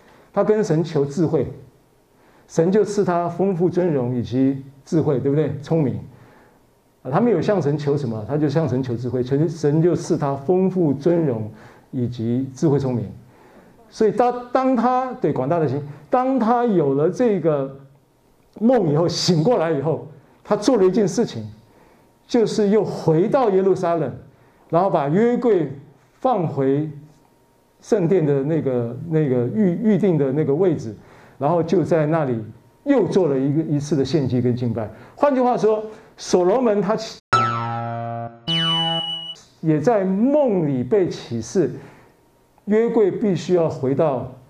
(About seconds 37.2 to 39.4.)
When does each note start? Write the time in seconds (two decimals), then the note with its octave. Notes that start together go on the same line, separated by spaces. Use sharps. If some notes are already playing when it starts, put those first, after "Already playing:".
37.33 A#2 E6
38.48 E3 F#7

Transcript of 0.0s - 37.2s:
他跟神求智慧，神就赐他丰富尊荣以及智慧，对不对？聪明啊，他没有向神求什么，他就向神求智慧，神神就赐他丰富尊荣以及智慧聪明。所以当当他对广大的心，当他有了这个梦以后，醒过来以后，他做了一件事情，就是又回到耶路撒冷，然后把约柜放回圣殿的那个那个预预定的那个位置，然后就在那里又做了一个一次的献祭跟敬拜。换句话说，所罗门他